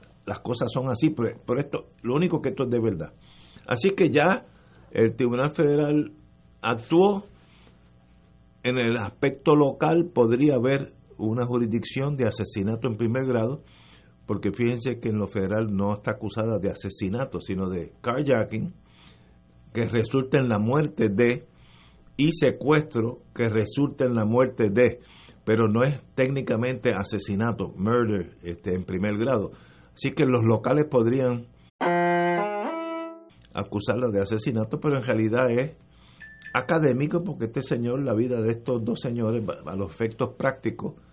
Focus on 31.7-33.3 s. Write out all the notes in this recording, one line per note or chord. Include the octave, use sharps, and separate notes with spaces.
F3
G#3
E4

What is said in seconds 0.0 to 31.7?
las cosas son así, pero, esto, lo único que esto es de verdad. Así que ya el Tribunal Federal actuó en el aspecto local, podría haber una jurisdicción de asesinato en primer grado, porque fíjense que en lo federal no está acusada de asesinato, sino de carjacking, que resulta en la muerte de y secuestro que resulta en la muerte de, pero no es técnicamente asesinato, murder este, en primer grado. Así que los locales podrían